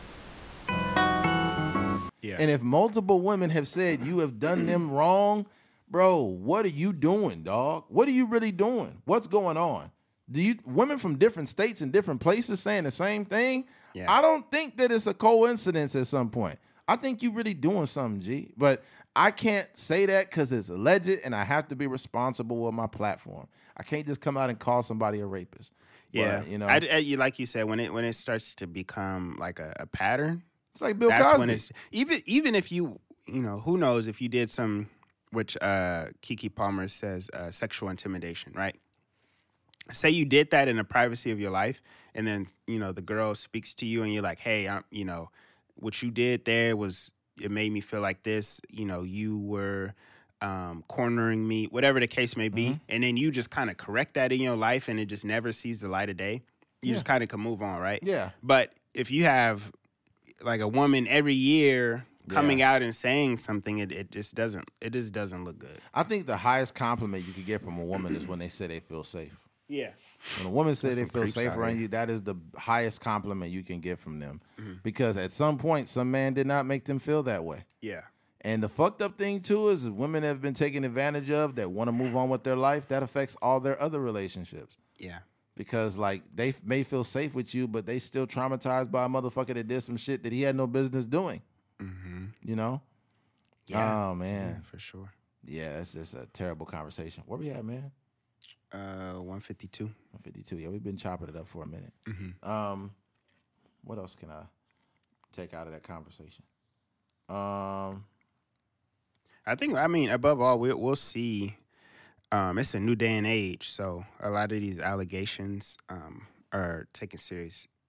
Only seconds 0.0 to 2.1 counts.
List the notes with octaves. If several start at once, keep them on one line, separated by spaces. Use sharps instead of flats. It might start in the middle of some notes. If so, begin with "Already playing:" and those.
F1 F2 G3 B4
G6 A6
D#4 F#4
E3 A4 F#5
D#3
G2 C#4 E4 C#6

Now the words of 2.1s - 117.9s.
Yeah. And if multiple women have said you have done them wrong, bro, what are you doing, dog? What are you really doing? What's going on? Do you women from different states and different places saying the same thing? Yeah. I don't think that it's a coincidence at some point. I think you really doing something, G. But I can't say that because it's alleged, and I have to be responsible with my platform. I can't just come out and call somebody a rapist. But, Yeah, you know, I, I- like you said, when it when it starts to become like a, a pattern, it's like Bill that's Cosby. when it's even even if you you know who knows if you did some which uh, Keke Palmer says uh, sexual intimidation, right? Say you did that in the privacy of your life, and then you know the girl speaks to you, and you're like, "Hey, I'm you know what you did there was it made me feel like this. You know, you were." Um, cornering me, whatever the case may be, Mm-hmm. and then you just kind of correct that in your life, and it just never sees the light of day. You just kind of can move on, right? Yeah. But if you have like a woman every year coming Yeah. out and saying something, it, it just doesn't it just doesn't look good. I think the highest compliment you could get from a woman is when they say they feel safe. Yeah. When a woman says they feel safe around here. you, that is the highest compliment you can get from them. Mm-hmm. Because at some point, some man did not make them feel that way. Yeah. And the fucked up thing too is women have been taken advantage of that want to move on with their life. That affects all their other relationships Yeah. because like they may feel safe with you, but they still traumatized by a motherfucker that did some shit that he had no business doing. You know? Mm-hmm. Yeah. Oh man, Yeah, for sure. yeah, that's just a terrible conversation. Where we at, man? Uh 152. 52. Yeah, we've been chopping it up for a minute. Mm-hmm. Um, what else can I take out of that conversation? Um, I think I mean above all we we'll see um it's a new day and age, so a lot of these allegations um are taken serious